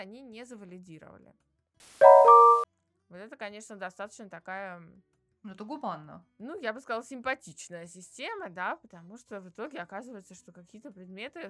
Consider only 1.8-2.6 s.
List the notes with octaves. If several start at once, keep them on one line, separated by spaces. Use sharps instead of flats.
C#5 D#5 E5 F#5 A#5 B5
A#4 A#5 D6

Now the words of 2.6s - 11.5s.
Вот это, конечно, достаточно такая... Ну, это гуманно. Ну, я бы сказала, симпатичная система, да, потому что в итоге оказывается, что какие-то предметы